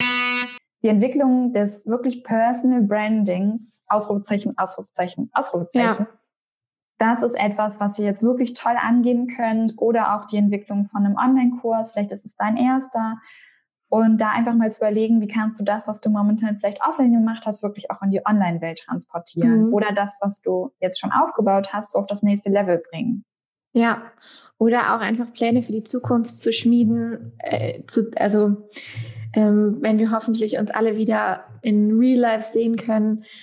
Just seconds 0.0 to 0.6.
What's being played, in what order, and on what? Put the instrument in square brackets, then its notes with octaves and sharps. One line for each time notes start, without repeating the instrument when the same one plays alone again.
[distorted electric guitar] B3